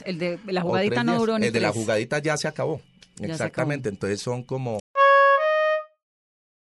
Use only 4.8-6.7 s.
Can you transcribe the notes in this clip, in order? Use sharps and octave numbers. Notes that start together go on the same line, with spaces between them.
C#5
D#5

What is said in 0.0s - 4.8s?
El de la jugadita no días. duró ni El de la jugadita ya se acabó. Ya se Exactamente, acabó. entonces son como...